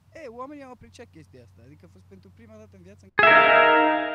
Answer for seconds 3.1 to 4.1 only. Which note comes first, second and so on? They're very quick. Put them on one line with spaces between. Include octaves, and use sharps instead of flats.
G#4 E5 A#4 D#4 F5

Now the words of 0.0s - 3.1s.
Ei, oamenii au apreciat chestia asta, adică a fost pentru prima dată în viață în